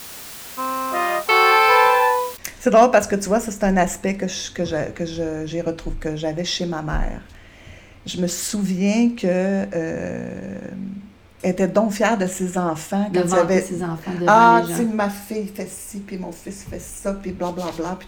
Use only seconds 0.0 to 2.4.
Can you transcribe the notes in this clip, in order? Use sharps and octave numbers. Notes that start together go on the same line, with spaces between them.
C4
G3 F4 D#5
F#4 A4 C5 G5 A5
B4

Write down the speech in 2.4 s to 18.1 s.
C'est drôle parce que tu vois, ça c'est un aspect que je, que je, que je, j'ai retrouvé, que j'avais chez ma mère. Je me souviens que euh, était donc fière de ses enfants quand de il y vanter avait ses enfants devant ah, tu sais, ma fille fait ci, puis mon fils fait ça, puis blablabla, puis